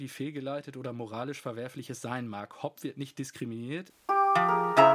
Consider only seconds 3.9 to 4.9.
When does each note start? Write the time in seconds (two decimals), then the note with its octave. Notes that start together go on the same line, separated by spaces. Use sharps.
4.09 G4 D6
4.35 F3
4.48 G#4 A#4
4.77 C#3 E4 G#4 C5 E5 A#5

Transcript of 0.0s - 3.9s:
wie fehlgeleitet oder moralisch verwerflich es sein mag. Hopp wird nicht diskriminiert,